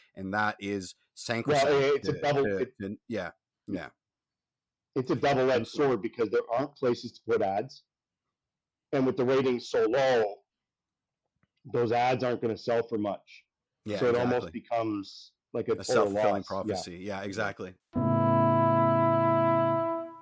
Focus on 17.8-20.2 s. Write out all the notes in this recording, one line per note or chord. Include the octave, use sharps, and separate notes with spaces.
A2 C#3 B3 E4